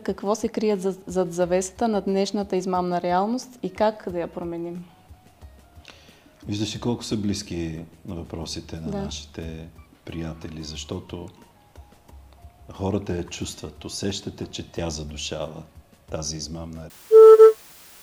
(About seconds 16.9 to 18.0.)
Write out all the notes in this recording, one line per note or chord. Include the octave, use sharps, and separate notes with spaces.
A4
A4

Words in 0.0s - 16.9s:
какво се крият зад завесата на днешната измамна реалност и как да я променим. Виждаш ли колко са близки на въпросите на да. нашите приятели, защото хората я чувстват, усещате, че тя задушава тази измамна